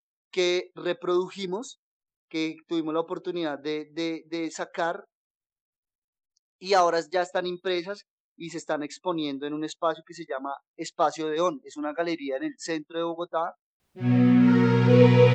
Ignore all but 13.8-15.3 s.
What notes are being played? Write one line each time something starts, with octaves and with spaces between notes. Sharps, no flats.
B2 F#3
A#4
B4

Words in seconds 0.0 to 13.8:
que reprodujimos, que tuvimos la oportunidad de, sacar y ahora ya están impresas y se están exponiendo en un espacio que se llama Espacio de On. Es una galería en el centro de Bogotá,